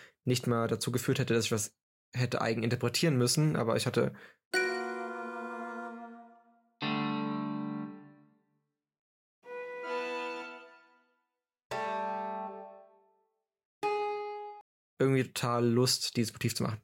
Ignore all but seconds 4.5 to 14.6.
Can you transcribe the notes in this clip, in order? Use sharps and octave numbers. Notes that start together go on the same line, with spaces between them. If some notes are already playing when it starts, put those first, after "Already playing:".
A#3 F4 F#4 B4 F#6 A#6 D7
D3 G3 A3
B4
B3 E4 A5 F6
G3 A3
G#4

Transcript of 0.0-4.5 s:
nicht mal dazu geführt hätte, dass ich was hätte eigen interpretieren müssen, aber ich hatte